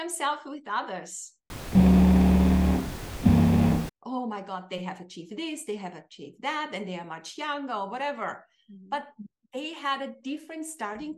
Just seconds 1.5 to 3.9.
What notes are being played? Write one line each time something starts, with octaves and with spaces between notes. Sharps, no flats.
D2 C3 F#3
C2 F#2 E3 A#3